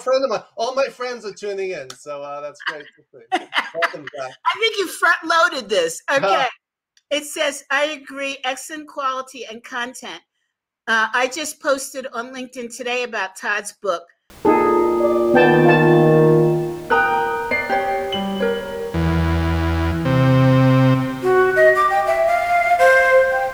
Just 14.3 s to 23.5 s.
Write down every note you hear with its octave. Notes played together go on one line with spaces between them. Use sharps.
A#2 D#4 G#4 A4
D5
D#3 B3 G5 A5
F4 A5
A#4 G5 A#5 D#6 F#6
D5 C7
G4 C#5
G3 F#7
A#4 C#5
E2
C3
F#4
D#5
D6
G5
E5
F5
C5
G5